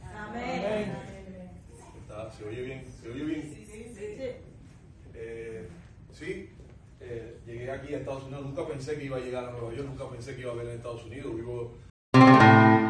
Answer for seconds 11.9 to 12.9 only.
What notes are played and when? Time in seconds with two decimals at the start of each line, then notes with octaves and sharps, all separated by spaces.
12.14 C3
12.21 C4
12.27 C3
12.34 A3
12.40 A2